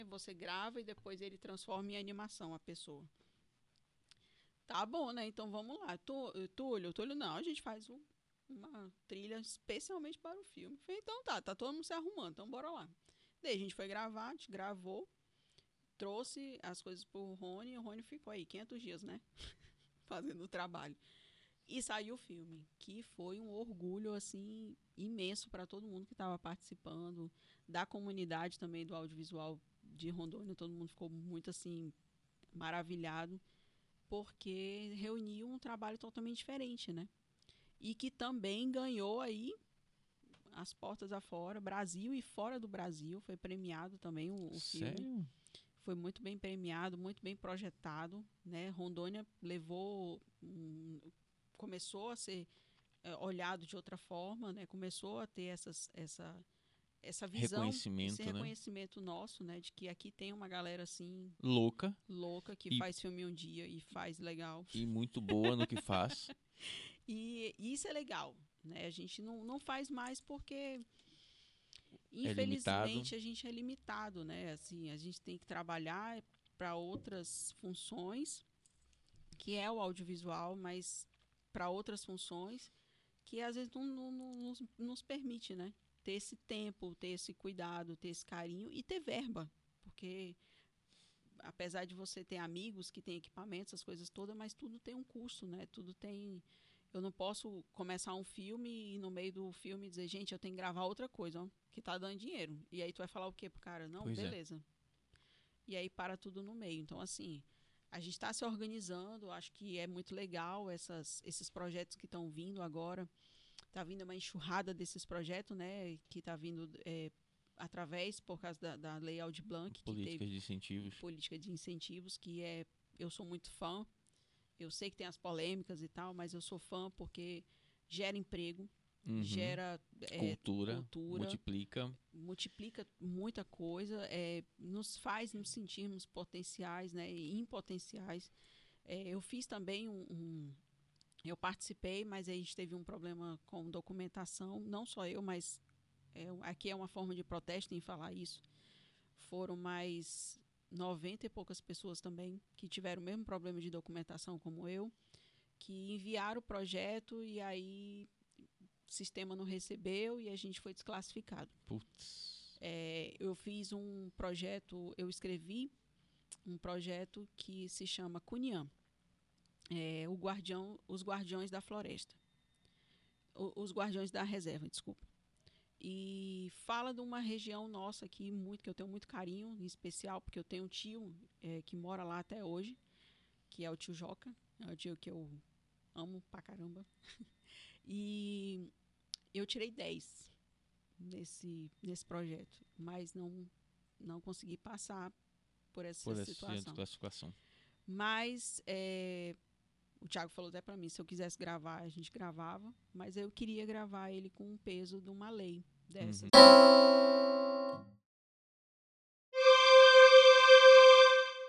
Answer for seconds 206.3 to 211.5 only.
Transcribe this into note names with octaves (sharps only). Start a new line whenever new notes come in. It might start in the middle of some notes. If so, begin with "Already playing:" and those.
C4 C#4 E4
C5 D6 G6